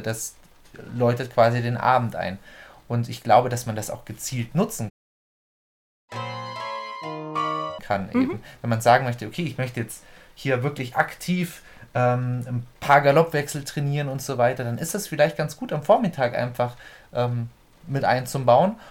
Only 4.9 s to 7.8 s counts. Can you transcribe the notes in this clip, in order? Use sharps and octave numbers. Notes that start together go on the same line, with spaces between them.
A#2 F#3 C5 B5 C6
A3 C#5
D#3 F4
F4 C#5 D#5 B5 C#6 D6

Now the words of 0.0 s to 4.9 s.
Das läutet quasi den Abend ein. Und ich glaube, dass man das auch gezielt nutzen